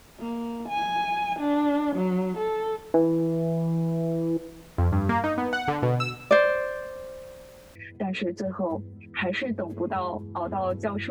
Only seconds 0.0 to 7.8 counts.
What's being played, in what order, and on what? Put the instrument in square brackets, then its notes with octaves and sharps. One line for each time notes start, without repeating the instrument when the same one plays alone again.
[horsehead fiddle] A#3
G#5
D4
F#3
A4
[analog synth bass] E3
[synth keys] F2
G2
A#3
D#4
B3
F#5
D3
B2
E6
[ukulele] C5 D5